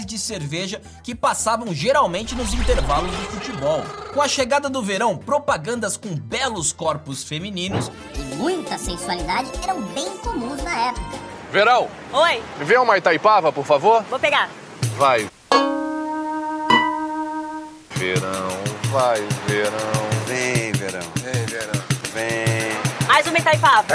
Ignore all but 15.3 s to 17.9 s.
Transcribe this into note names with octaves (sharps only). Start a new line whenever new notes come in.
C#4 D#4
B5